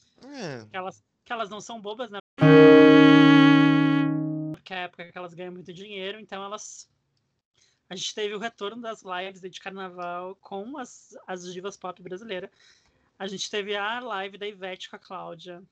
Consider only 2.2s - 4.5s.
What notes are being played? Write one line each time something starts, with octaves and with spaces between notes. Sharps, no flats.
D#3 C#4 D#4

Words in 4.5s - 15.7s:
Porque é a época que elas ganham muito dinheiro, então elas. A gente teve o retorno das lives de carnaval com as, as divas pop brasileiras. A gente teve a live da Ivete com a Cláudia.